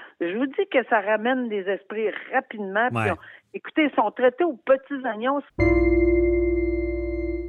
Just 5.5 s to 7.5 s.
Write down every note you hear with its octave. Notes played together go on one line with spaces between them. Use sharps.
A#1 G2 E4 F4 D5 C7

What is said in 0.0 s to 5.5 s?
je vous dis que ça ramène les esprits rapidement. Ouais. Écoutez, ils sont traités aux petits oignons.